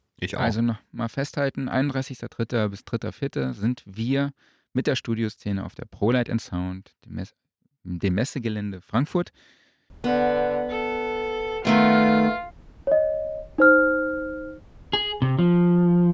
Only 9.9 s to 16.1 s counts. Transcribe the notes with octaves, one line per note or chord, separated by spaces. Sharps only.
D3 B3
A4
D#3 A3 B3 F4
C#5 D#5
D#4 C5 F6
G#4
C3
F3